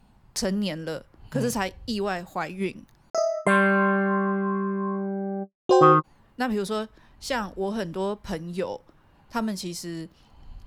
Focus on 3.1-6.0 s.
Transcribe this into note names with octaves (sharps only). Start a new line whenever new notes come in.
D#5 E5
G3 C6 C#6
F#4 C5 G5
D#3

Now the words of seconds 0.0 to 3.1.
成年了，可是才意外怀孕。